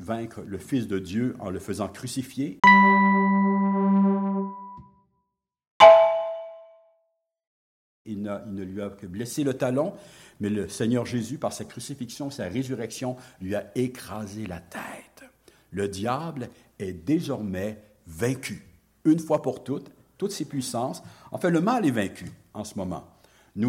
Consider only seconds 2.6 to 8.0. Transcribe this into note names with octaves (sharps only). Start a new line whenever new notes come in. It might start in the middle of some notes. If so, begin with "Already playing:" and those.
G3 B5 B6
E5 G#5 A5 C6